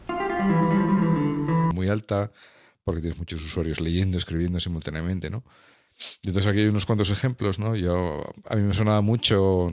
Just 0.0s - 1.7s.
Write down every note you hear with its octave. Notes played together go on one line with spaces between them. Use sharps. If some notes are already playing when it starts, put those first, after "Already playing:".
F4
G4
F4
G3
E3
E3
G3
F3
G3
F3
E3
D3
E3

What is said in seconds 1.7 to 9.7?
muy alta porque tienes muchos usuarios leyendo escribiendo simultáneamente ¿no? y entonces aquí hay unos cuantos ejemplos ¿no? yo a mí me sonaba mucho